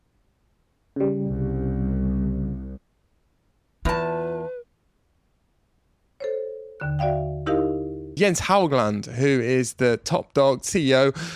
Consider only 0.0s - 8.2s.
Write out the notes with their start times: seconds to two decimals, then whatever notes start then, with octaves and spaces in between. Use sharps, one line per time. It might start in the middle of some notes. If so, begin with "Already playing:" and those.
0.96 C#3 G3
1.26 C2
3.85 E2 F4 B4 A5
6.20 A4 C5 C#5
6.80 D#2 D3 F#6
6.99 F#4 D5 E5 F5 G5
7.46 D#4 E4 G4 A#4 D#5 F5